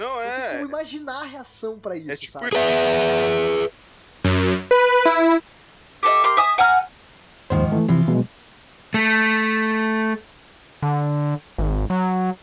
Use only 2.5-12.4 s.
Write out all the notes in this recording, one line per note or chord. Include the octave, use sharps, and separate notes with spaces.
G#4 B4 E5
F#2
B4
E4
G4 A4 D#5 E5
G4 A#4 C6
E5 G#5 D#6
F#5 G#5 A#5 F6
D#2 G#2 D#3 F3 C5
E3 A3
C3 E3 F3 F4
B2 F#3 G#3
A3
D3
G#1
F#3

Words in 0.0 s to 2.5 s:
Não, Não tem é. como imaginar a reação pra isso, É tipo, sabe?